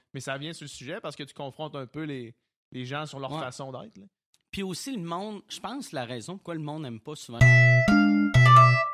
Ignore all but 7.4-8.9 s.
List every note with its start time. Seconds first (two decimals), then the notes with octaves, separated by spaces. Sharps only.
7.41 B2 E5
7.88 G#3 D4 F5
8.34 B2 E5
8.46 D5
8.56 E5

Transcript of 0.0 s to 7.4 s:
Mais ça vient sur le sujet parce que tu confrontes un peu les, les gens sur leur Ouais. façon d'être. Puis aussi, le monde, je pense que la raison pourquoi le monde n'aime pas souvent